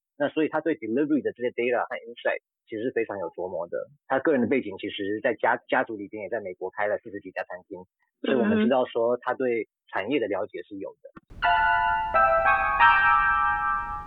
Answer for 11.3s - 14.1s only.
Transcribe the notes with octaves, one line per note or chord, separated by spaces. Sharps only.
F5 A5 B5 F6 F#6
E5 G5 E6
G5 G#5 C#6 D#6
G#5 A#5 D6 E6 G6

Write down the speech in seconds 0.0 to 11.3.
那所以他对 delivery 的这些 data 和 insight 其实是非常有琢磨的。他个人的背景其实，在家家族里边也在美国开了四十几家餐厅，所以我们知道说他对产业的了解是有的。